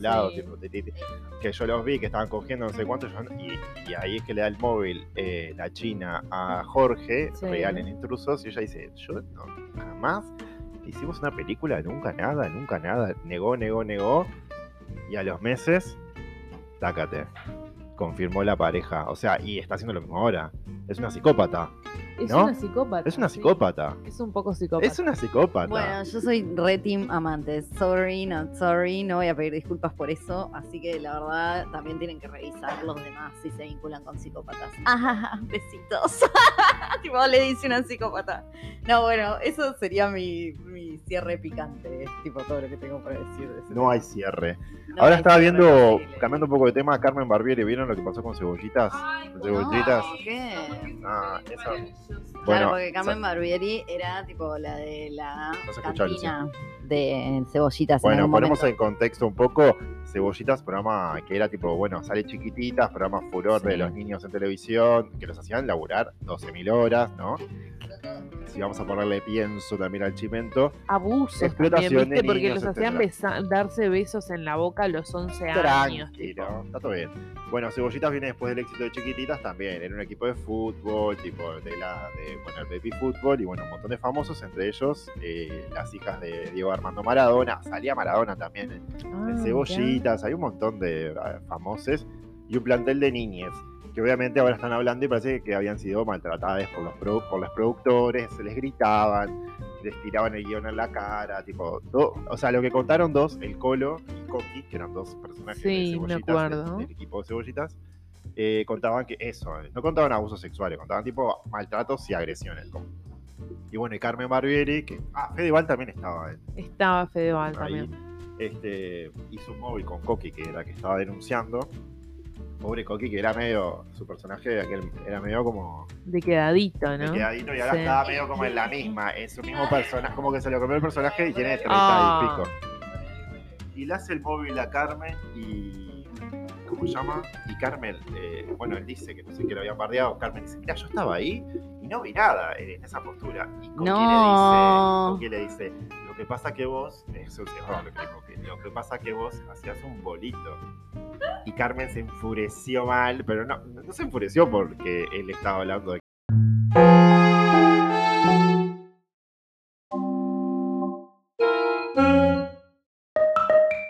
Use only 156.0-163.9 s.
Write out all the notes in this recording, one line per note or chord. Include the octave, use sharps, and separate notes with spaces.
A2
F3 G#4 B4 G#5
G#5
E4 G5
A4
F3 F#4
G3 C4 F4
E4 F4 A#4 G#5 F6
F2 F3 C#4 F6
D#5
E6
D#5
D7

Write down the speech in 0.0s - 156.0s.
lados, Sí. tipo, que yo los vi, que estaban cogiendo no sé cuánto, yo- y, y ahí es que le da el móvil eh, la China a Jorge, Sí. real en intrusos, y ella dice, yo no, jamás hicimos una película, nunca nada, nunca nada, negó, negó, negó, y a los meses, tácate, confirmó la pareja, o sea, y está haciendo lo mismo ahora, es una psicópata, Es ¿no? una psicópata. es una sí. psicópata. Es un poco psicópata. Es una psicópata. Bueno, yo soy re team amantes. Sorry, not sorry. No voy a pedir disculpas por eso. Así que la verdad también tienen que revisar los demás si se vinculan con psicópatas. Ah, besitos. tipo, le dice una psicópata. No, bueno, eso sería mi, mi cierre picante. Tipo todo lo que tengo para decir de No hay cierre. No Ahora hay estaba cierre viendo, posible. cambiando un poco de tema, Carmen Barbieri. ¿Vieron lo que pasó con cebollitas? Ay, cebollitas. No, ¿qué? Ah, esa- Claro, Bueno, porque Carmen Barbieri era tipo la de la cantina de cebollitas. en Bueno, ponemos momento. en contexto un poco. Cebollitas, programa que era tipo, bueno, sale chiquititas, programa furor de los niños en televisión, que los hacían laburar 12.000 horas, ¿no? Si vamos a ponerle pienso también al chimento, Abusos Explotación también, de ¿viste? Porque niños, los hacían besa- darse besos en la boca a los 11 años. tipo. tranquilo, está todo bien. Bueno, Cebollitas viene después del éxito de Chiquititas también, era un equipo de fútbol, tipo de la, de, bueno, el baby fútbol y bueno, un montón de famosos, entre ellos eh, las hijas de Diego Armando Maradona, salía Maradona también en, Ah, en. Cebollitas, hay un montón de eh, famosos y un plantel de niñes que obviamente ahora están hablando y parece que habían sido maltratadas por los, por los productores, se les gritaban, les tiraban el guion en la cara, tipo, todo- o sea, lo que contaron dos, el Colo y Coqui, que eran dos personajes Sí, de Cebollitas, del, del equipo de Cebollitas, eh, contaban que eso, eh, no contaban abusos sexuales, contaban tipo maltratos y agresiones. Y bueno, y Carmen Barbieri, que, ah, Fedeval también estaba en, Estaba Fedeval ahí, también. este, hizo un móvil con Coqui, que era que estaba denunciando. Pobre Coqui, que era medio, su personaje aquel, era medio como De quedadito, de ¿no? quedadito y ahora Sí. estaba medio como en la misma, en su mismo personaje, como que se lo comió el personaje y tiene 30 Ah. y pico. Y le hace el móvil a Carmen y. ¿Cómo se llama? Y Carmen, eh, bueno, él dice que no sé qué lo habían bardeado. Carmen dice: Mira, yo estaba ahí y no vi nada en esa postura. Y Coqui No. le dice: Coqui le dice, Lo que pasa que vos. Eso es error, lo que dijo Lo que pasa que vos hacías un bolito. Y Carmen se enfureció mal, pero no, no se enfureció porque él estaba hablando de